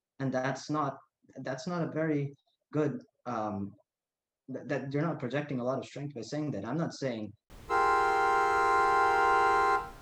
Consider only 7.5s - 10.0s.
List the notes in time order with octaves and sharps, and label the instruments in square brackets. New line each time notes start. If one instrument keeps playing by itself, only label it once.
[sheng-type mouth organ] F4 G4 G#4 A#4 C6 E6